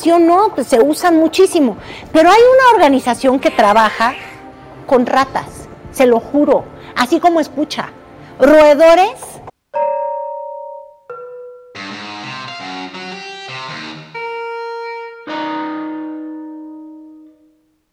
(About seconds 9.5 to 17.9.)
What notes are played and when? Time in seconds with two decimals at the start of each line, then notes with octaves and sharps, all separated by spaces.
9.74 C#5 D5 A#5
11.10 B4
11.75 G2
11.91 G#2
12.23 C3
12.48 F5
12.60 F#2
12.94 F#3
13.12 G4
13.49 C3
13.69 D#2
14.15 A#4
15.27 D#4 B4 D5 D#5 A#5